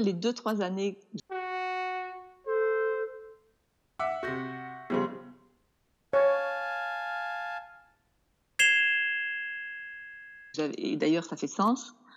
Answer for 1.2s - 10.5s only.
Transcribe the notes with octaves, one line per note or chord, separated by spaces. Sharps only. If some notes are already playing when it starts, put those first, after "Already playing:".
F#4
A4 C5
E5 F#5 D6
C3 F#4 C#6 G6 A#6
C#3 F3 G3 B3 C5 C6
C#5 F5 G#5 A5
G#6 C7 E7 F7 G7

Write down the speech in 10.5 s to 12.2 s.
et d'ailleurs ça fait sens,